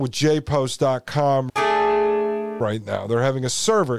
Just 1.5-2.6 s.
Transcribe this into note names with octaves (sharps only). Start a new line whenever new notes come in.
A3 D4 G#4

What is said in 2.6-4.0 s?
right now. They're having a server